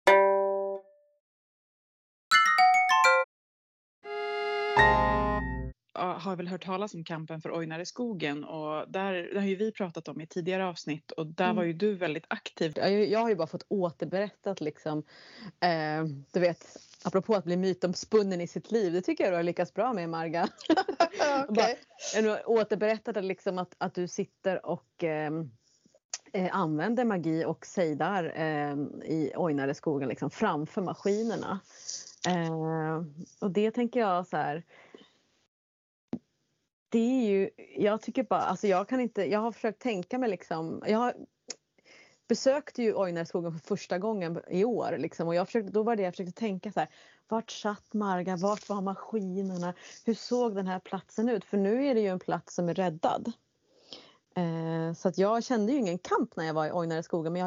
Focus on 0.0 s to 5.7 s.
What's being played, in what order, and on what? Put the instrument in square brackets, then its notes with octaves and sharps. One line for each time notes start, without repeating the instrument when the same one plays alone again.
[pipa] G3
[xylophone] E6 F#6 A6 C7 F#7
D#6 A#6
F#5
C#7
A5 C6 A6
C5 F6 B6 D7
[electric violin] G#4 F5
[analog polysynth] A#1 C3 [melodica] G#3 [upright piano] A5 A#6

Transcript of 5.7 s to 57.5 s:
har väl hört talas om kampen för Ojnare skogen och där, där har ju vi pratat om i tidigare avsnitt och där mm. var ju du väldigt aktiv. Jag, jag har ju bara fått återberättat liksom, eh, du vet, apropå att bli mytomspunnen i sitt liv, det tycker jag du har lyckats bra med Marga. okay. bara, återberättat liksom att, att du sitter och eh, eh, använder magi och sejdar eh, i Ojnare skogen liksom, framför maskinerna. Eh, och det tänker jag så här, det är ju, jag tycker bara, alltså jag kan inte, jag har försökt tänka mig liksom, jag har besökte ju Ojnarskogen för första gången i år liksom, och jag försökte, då var det jag försökte tänka så här, vart satt Marga, vart var maskinerna, hur såg den här platsen ut? För nu är det ju en plats som är räddad. Eh, så att jag kände ju ingen kamp när jag var i Ojnareskogen men jag